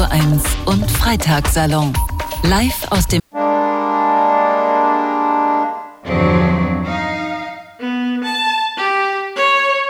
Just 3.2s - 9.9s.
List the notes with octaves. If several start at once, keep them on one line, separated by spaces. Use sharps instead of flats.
G3 G#3 A#3 D4
E2 G2 D3 F3 F#3 C4
D#4 F5
B3
A5
G4
C#5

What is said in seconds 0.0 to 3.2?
1 und Freitagssalon. Live aus dem